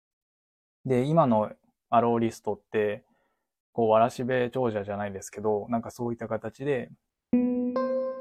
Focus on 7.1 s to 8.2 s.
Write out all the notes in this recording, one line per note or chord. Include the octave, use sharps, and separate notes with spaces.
B3
C5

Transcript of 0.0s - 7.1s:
で、今のアローリストって、こう、わらしべ長者じゃないですけど、なんかそういった形で、